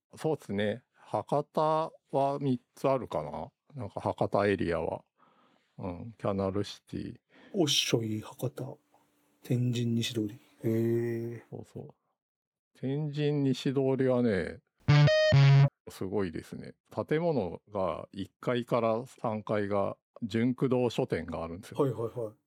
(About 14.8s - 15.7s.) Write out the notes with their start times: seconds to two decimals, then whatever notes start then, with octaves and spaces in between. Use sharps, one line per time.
14.89 D3
15.07 D#5
15.33 C#3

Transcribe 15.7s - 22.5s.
すごいですね。建物が1階から3階が純駆動書店があるんですよ。はいはいはい。